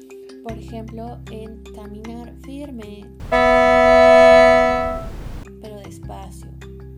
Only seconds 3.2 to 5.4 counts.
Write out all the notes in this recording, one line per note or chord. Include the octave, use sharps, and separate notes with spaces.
B3 E5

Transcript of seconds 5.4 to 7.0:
pero despacio.